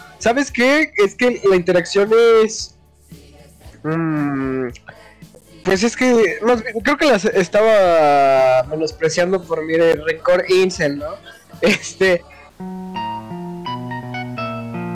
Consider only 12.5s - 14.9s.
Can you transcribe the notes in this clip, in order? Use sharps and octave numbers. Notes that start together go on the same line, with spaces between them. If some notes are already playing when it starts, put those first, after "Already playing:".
F#3
A2 A#5
F3
B2 B5
A#5
B2
F#5
A#2 E5
F3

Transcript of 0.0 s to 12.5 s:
¿Sabes qué? Es que la interacción es... mm, pues es que creo que las estaba menospreciando por mi rencor incel, ¿no? Este,